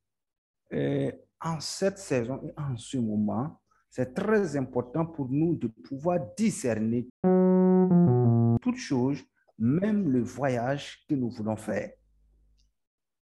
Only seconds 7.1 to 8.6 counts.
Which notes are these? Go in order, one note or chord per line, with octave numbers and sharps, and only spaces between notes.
F#3
F3
B2
A#2